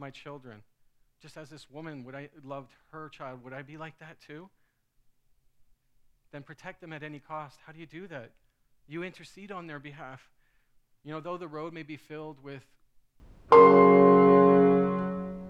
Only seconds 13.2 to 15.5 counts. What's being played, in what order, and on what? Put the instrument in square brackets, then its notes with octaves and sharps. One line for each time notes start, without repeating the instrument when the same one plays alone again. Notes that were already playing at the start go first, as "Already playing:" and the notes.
[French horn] C#3 [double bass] F#3 [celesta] A#4 [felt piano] C6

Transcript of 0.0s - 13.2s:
my children. Just as this woman would I loved her child, would I be like that too? Then protect them at any cost. How do you do that? You intercede on their behalf. You know, though the road may be filled with